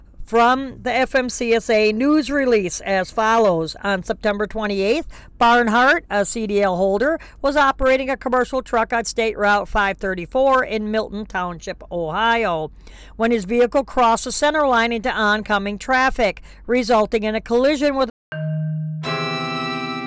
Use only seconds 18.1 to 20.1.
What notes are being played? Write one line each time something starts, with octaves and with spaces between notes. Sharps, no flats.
D#3
E2 C3 C4 G4 E5 E6